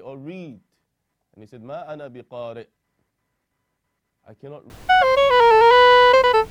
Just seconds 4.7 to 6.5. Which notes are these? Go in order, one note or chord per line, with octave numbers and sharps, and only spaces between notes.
F#5
C5
C#5
B4
A#4
A4
A#4
B4
C5
B4
A4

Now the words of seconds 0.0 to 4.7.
or read. And he said, Ma ana biqari. I cannot